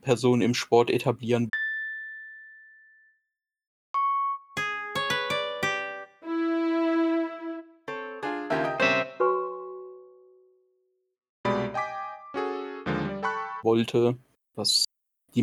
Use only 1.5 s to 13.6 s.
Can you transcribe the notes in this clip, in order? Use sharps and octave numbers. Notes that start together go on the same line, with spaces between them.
A6
C#6
G#4
C#5
B4
D5
G4
E4
C4 A4 C#5
D4 F4 G#4
D#2 C#3 F4 G4 A#4 E5
D#5 G5
G3 C4 C#4 A#4 C5 E5
F#4 B4 C#5 G#5 C6 C#6
C2 B2 G#3 G4 D5 B5
D#5 G5 G#5 D6 B6
C#4 F#4 G#4 A4
D#2 D3 F3 G#3 A#3
G3 D5
A4 G5 A5 B5 C#6 F#6